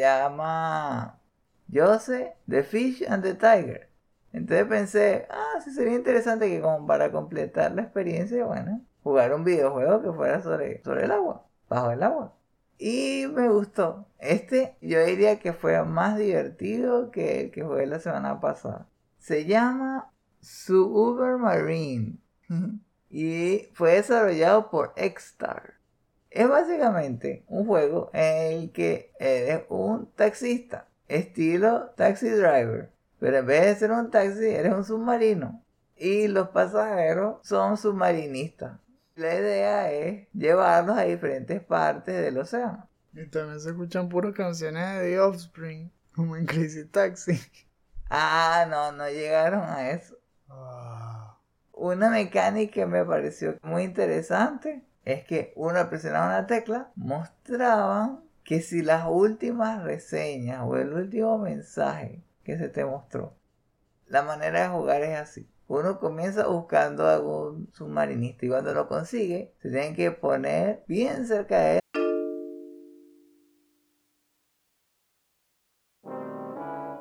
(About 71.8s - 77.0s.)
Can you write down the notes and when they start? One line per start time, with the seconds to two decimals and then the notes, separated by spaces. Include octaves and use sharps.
71.95 D4 F4 A4 D#5
76.04 B2 D#3 G3 A3 C4
76.55 C#2 D3 C#4 D4 E4 B4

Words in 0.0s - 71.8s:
llama Jose, The Fish and the Tiger. Entonces pensé, ah, sí sería interesante que como para completar la experiencia, bueno, jugar un videojuego que fuera sobre, sobre el agua, bajo el agua. Y me gustó. Este yo diría que fue más divertido que el que jugué la semana pasada. Se llama Sububer Marine y fue desarrollado por Xstar. Es básicamente un juego en el que eres un taxista, estilo taxi driver, pero en vez de ser un taxi eres un submarino y los pasajeros son submarinistas. La idea es llevarlos a diferentes partes del océano. Y también se escuchan puras canciones de The Offspring, como en Crazy Taxi. Ah, no, no llegaron a eso. Ah. Una mecánica que me pareció muy interesante es que uno presionaba una tecla, mostraban que si las últimas reseñas o el último mensaje que se te mostró, la manera de jugar es así. Uno comienza buscando algún submarinista y cuando lo consigue, se tiene que poner bien cerca de